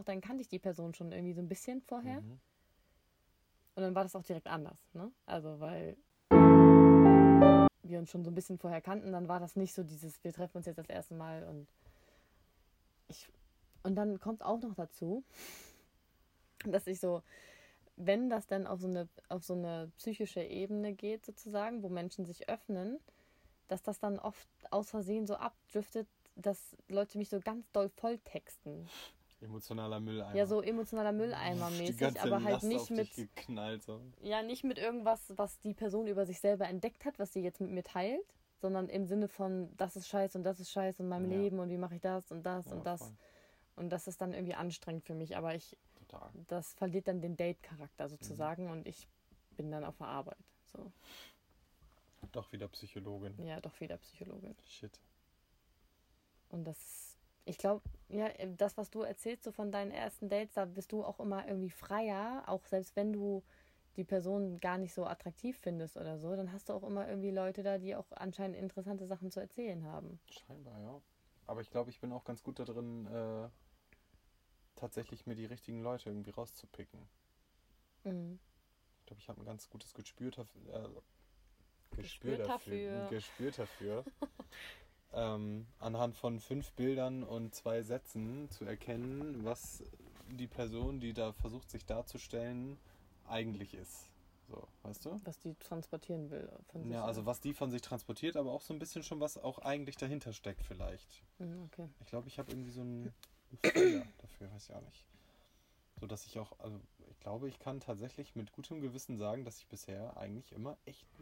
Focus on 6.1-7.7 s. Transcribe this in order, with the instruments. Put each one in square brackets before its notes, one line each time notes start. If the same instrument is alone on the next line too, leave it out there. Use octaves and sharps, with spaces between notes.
[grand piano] F#2 E3 A3 A4
G4
D5